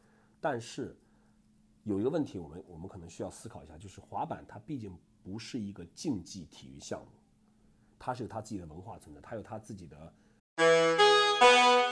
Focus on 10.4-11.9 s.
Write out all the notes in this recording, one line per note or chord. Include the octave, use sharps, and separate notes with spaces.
E3
G#4
B3